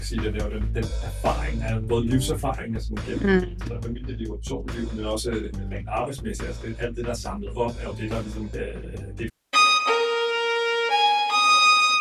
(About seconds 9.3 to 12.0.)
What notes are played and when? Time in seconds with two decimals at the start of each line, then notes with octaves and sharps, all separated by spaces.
9.53 D#6
9.87 A#4
10.90 G#5
11.31 D#6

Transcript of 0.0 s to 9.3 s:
kan sige, det er jo den, den erfaring, er både livserfaring, altså gennem mm. så familieliv og personliv, men også øh, rent arbejdsmæssigt. Altså det, alt det, der er samlet op, er jo det, der ligesom, øh, det